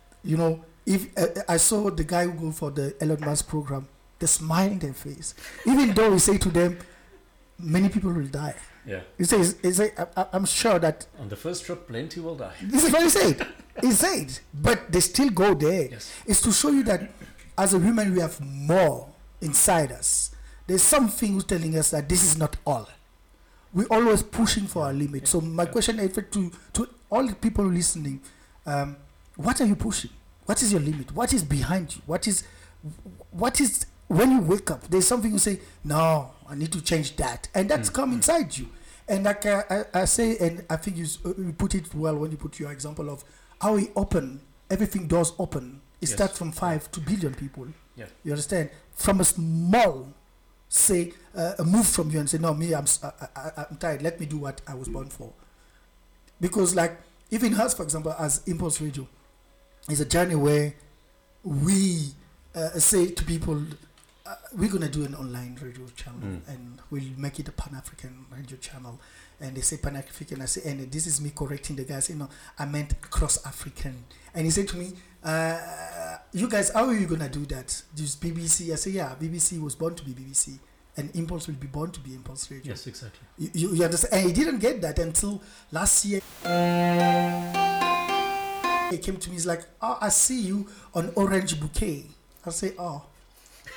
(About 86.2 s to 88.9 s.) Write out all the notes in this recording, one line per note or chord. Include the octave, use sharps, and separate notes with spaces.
F3 F5
G5
G4
F4
G4
F4